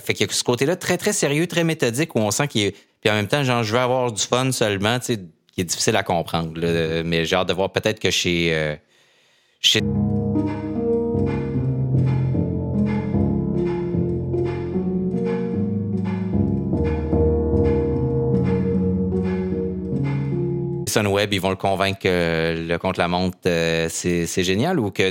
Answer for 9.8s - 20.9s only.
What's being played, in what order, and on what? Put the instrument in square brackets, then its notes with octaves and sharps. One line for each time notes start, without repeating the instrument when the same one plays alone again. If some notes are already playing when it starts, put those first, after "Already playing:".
Already playing: [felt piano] D#2 G#2 C#3
G#3
D#4
A#3
C#2
C3
F1
F1
G#3
C#2
F3
F1
F4
F#3
A#3
G#2
F#3
C#2
D#2
D#2
C#2
C3
F#2
F#2
F#3
D#3
C#3
F3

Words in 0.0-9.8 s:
fait qu'il y a ce côté-là très, très sérieux, très méthodique, où on sent qu'il est... Puis en même temps, genre, je veux avoir du fun seulement, tu sais, qui est difficile à comprendre, Mais j'ai hâte de voir peut-être que chez... Euh, chez